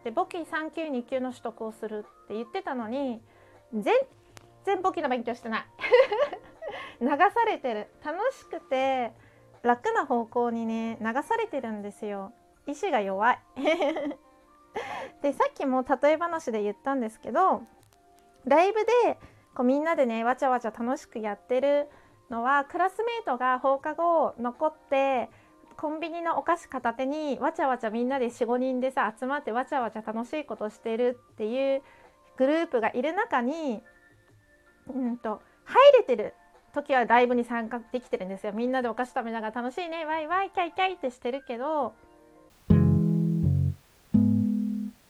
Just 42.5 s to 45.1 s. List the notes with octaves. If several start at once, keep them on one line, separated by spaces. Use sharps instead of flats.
F#2 C#3 E3 G#3
F#2 C#3
G#2 G#3 B3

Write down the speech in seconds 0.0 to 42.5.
で簿記3級2級の取得をするって言ってたのに 全然簿記の勉強してない。流されてる。楽しくて楽な方向にね流されてるんですよ。意志が弱い。でさっきも例え話で言ったんですけどライブでこうみんなでねわちゃわちゃ楽しくやってるのはクラスメートが放課後残って コンビニのお菓子片手にわちゃわちゃみんなで45人でさ集まってわちゃわちゃ楽しいことしてるっていう グループがいる中にうんと入れてる時はライブに参加できてるんですよみんなでお菓子食べながら楽しいねワイワイキャイキャイってしてるけど